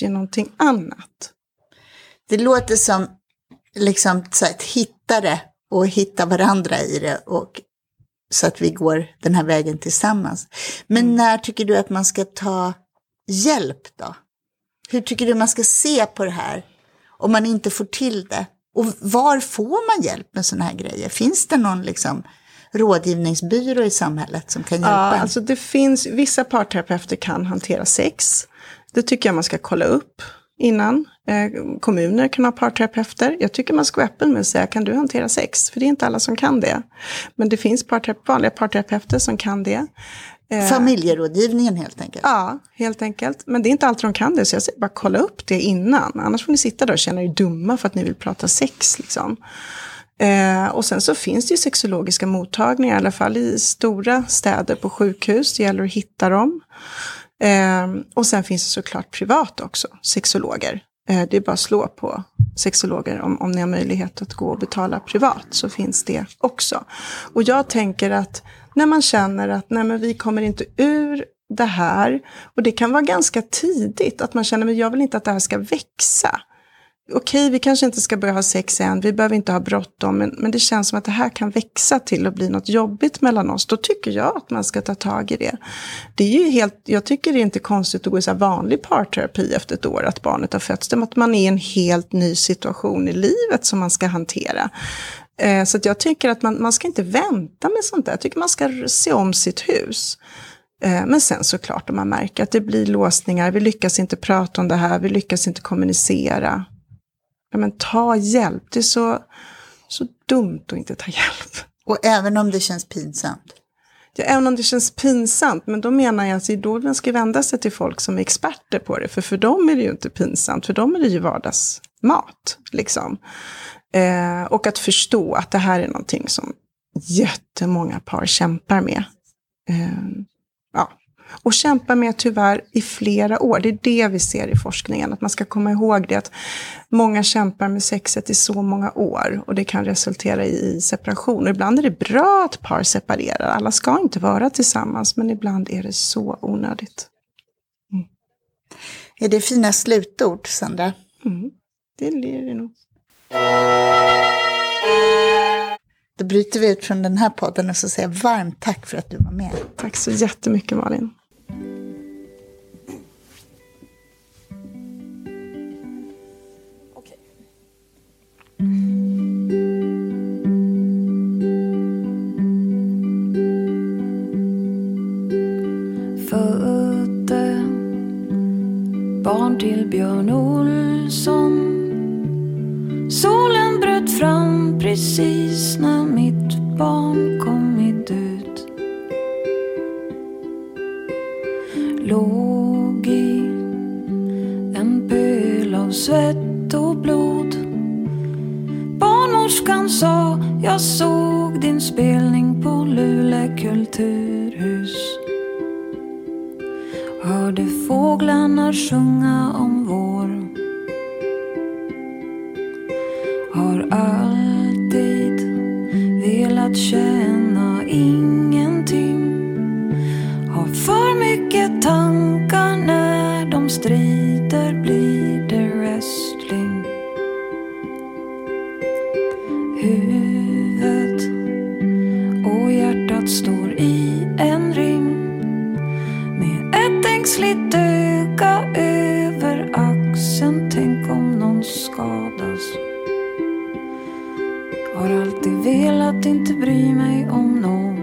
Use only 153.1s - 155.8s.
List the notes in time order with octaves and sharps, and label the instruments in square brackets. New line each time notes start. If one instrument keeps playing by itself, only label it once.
[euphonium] B2 [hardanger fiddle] A#4 [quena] E5
[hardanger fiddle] G#3 D#5 [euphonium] A4 [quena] G#5